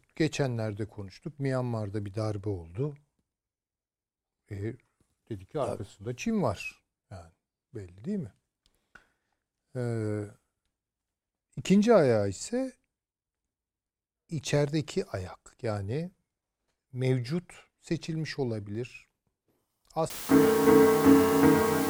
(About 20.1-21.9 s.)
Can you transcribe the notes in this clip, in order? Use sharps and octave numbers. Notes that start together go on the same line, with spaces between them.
F#2 D#3 A3
F#2 D#3 A3
F#2 D#3 A3
F#2 D#3 A3